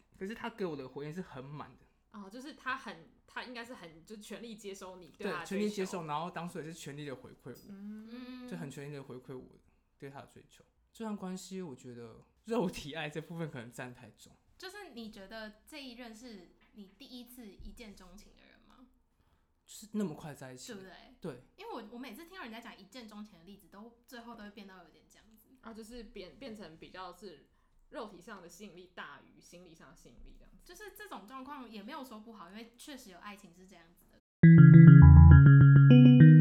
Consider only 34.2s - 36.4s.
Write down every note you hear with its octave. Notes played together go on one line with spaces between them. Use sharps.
E3
C#3
E3
C#3
E2
E2
C#3
C#3
C#3
C#3
B3
B3
D#3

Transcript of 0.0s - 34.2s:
可是他给我的回应是很满的哦，就是他很，他应该是很，就全力接收你，对，全力接受，然后当初也是全力的回馈我，嗯，就很全力的回馈我对他的追求。这段关系，我觉得肉体爱这部分可能占太重。就是你觉得这一任是你第一次一见钟情的人吗？就是那么快在一起，对不对？对，因为我我每次听到人家讲一见钟情的例子，都最后都会变到有点这样子啊，就是变变成比较是。肉体上的吸引力大于心理上的吸引力，这样子就是这种状况也没有说不好，因为确实有爱情是这样子的。